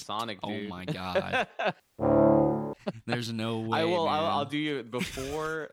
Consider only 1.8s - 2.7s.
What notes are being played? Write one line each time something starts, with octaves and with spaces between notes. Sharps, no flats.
D2 A2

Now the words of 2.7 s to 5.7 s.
There's no way. I will. I'll. I'll do you before.